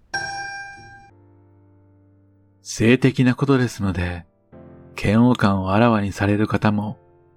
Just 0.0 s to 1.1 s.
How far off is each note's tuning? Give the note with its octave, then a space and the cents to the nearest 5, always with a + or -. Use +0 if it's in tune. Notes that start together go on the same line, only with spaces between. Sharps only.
G5 +25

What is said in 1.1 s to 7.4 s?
性的なことですので、嫌悪感をあらわにされる方も、